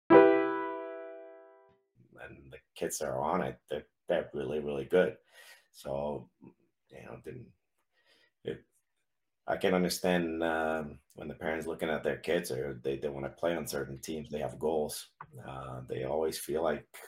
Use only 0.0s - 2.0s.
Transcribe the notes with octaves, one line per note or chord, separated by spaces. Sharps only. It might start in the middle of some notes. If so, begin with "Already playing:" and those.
E4 G4 B4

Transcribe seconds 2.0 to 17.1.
and the kids that are on it, they're they're really really good. So you know, didn't I can understand um, when the parents looking at their kids or they, they want to play on certain teams, they have goals. Uh, they always feel like,